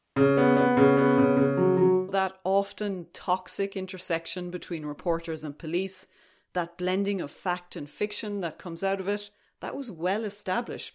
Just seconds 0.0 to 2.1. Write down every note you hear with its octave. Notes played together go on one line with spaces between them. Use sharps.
C#3
B3
B3
C#3
B3
C#3
C#3
F#3
F#3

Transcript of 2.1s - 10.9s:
that often toxic intersection between reporters and police, that blending of fact and fiction that comes out of it, that was well established